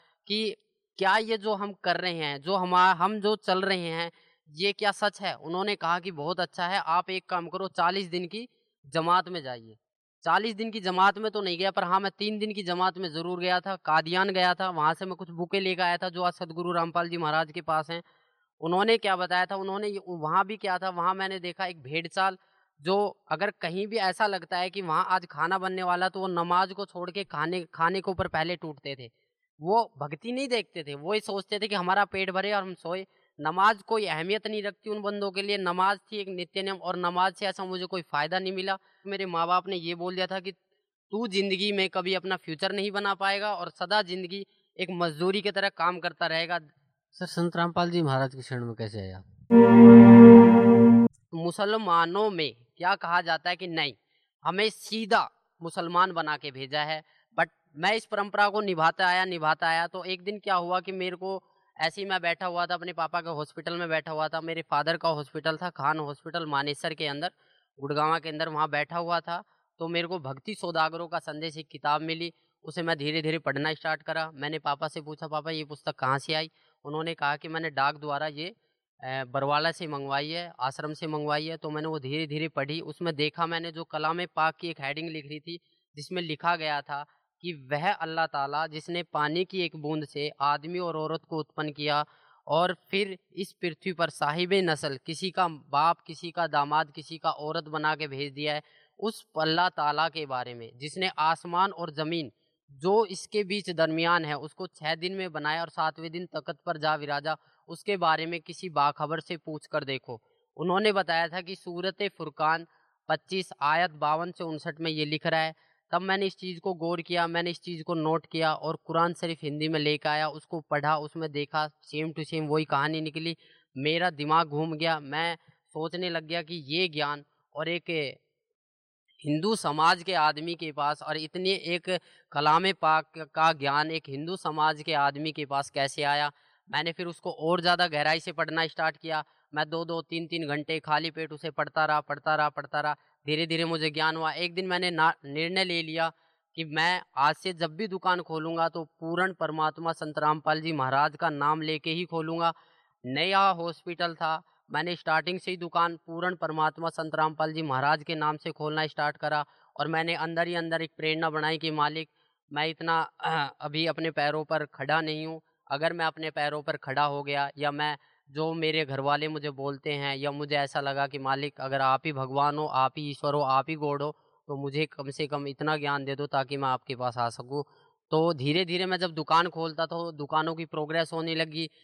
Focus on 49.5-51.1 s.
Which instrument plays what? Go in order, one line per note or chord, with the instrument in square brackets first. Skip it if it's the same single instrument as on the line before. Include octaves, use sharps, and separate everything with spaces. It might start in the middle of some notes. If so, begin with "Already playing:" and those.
Already playing: [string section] A#2 G3 A#3